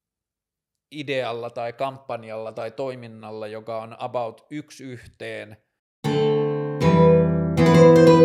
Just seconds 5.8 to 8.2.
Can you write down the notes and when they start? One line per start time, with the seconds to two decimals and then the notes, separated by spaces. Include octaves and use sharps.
6.04 D3 A3 C4 A4
6.81 F2 E3 G3 B4
7.57 E3 B3 E4 C5
7.66 B4
7.74 C5
7.96 C5
8.07 B4